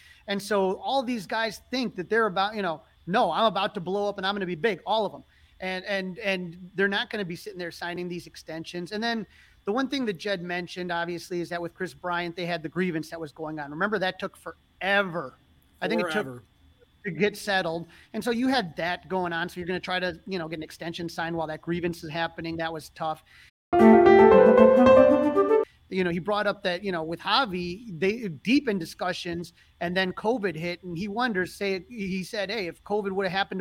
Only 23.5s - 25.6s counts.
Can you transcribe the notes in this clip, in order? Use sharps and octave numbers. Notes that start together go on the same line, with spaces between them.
F4
A3 G4
F4
G4
A3 A4
G3 C5
B4
A3
A3 C5
B3
C5
C4 D5
D4
D4
G4
A4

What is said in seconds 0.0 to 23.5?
And so all these guys think that they're about, you know, no, I'm about to blow up and I'm going to be big, all of them. And and and they're not going to be sitting there signing these extensions. And then the one thing that Jed mentioned, obviously, is that with Kris Bryant, they had the grievance that was going on. Remember that took forever. I think it took to get settled. And so you had that going on. So you're going to try to, you know, get an extension signed while that grievance is happening. That was tough.